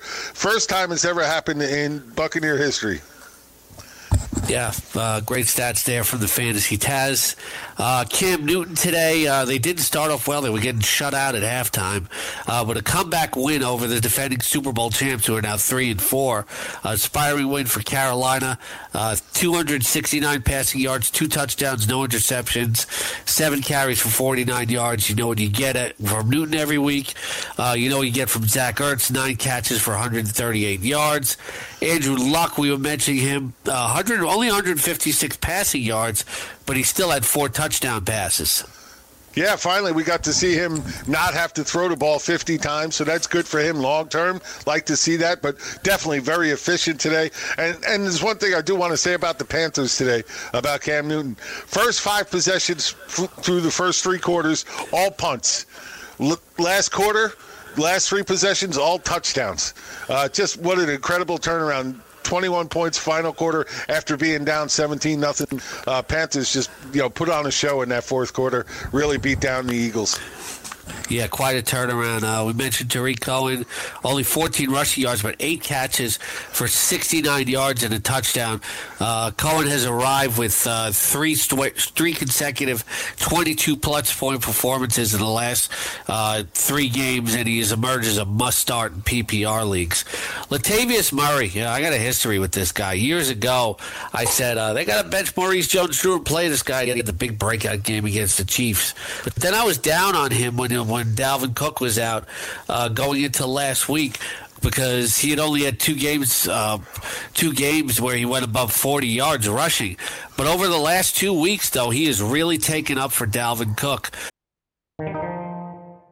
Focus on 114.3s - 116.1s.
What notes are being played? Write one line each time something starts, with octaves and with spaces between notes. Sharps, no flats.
D#3
G3
D#4
F3